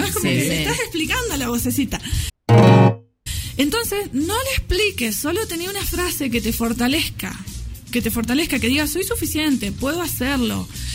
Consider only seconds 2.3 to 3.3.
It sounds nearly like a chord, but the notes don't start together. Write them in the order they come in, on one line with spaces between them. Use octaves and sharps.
A#2 G#3 F3 F#3 C#3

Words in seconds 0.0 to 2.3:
Es como Sí, que sí. le estás explicando a la vocecita.